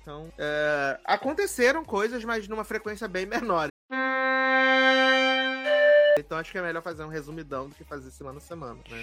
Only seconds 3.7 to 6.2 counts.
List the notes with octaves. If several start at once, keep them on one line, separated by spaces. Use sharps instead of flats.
C4
G5
D5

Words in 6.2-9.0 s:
Então, acho que é melhor fazer um resumidão do que fazer semana a semana, né?